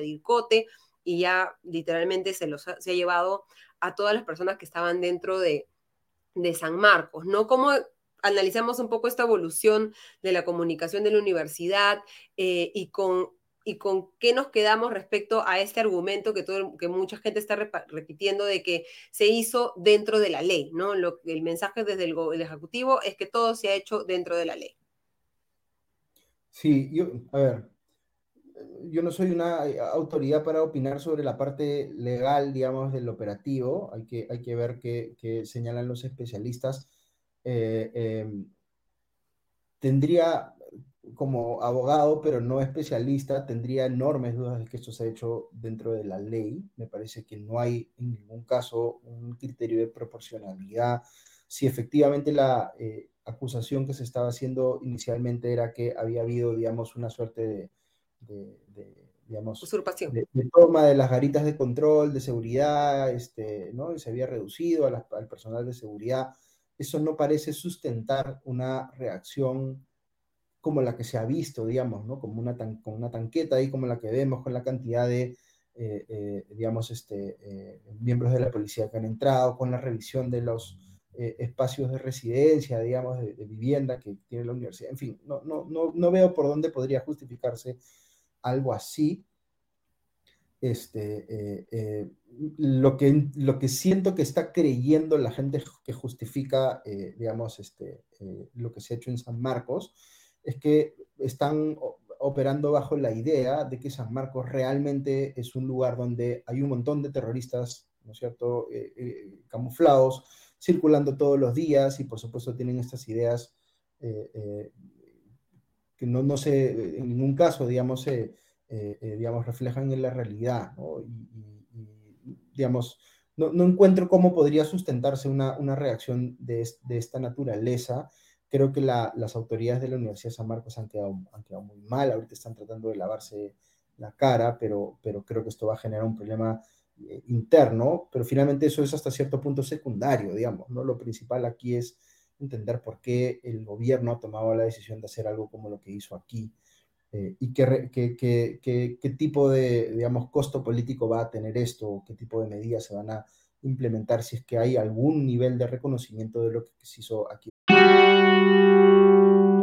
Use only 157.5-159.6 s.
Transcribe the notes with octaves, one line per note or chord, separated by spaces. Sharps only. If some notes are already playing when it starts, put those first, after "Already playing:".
G3 F#4